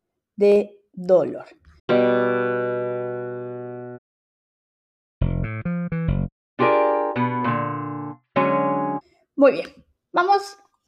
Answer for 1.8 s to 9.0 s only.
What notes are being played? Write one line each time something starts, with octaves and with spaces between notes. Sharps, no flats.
B2 G3
F1
A2
F3
E3
F#1
D4 F4 G4 G#4 A#4 D5
B2 B3
A#2 D3
D3 F#3 G#3 C#4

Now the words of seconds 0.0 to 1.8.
de dolor.